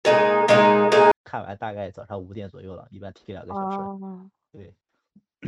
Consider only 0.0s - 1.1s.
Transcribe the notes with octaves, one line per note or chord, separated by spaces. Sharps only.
A#2 G#3 D#4 G#4
A#2 G#3 D#4 G#4
A#2 G#3 D#4 G#4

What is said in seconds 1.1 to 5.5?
看完大概早上五点左右了，一般踢两个小时。哦。对。